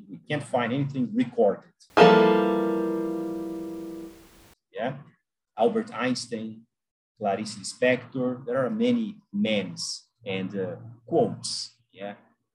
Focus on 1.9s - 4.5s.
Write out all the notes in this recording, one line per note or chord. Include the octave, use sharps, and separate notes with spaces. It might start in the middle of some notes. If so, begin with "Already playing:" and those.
E3 F3 G3 A#3 A4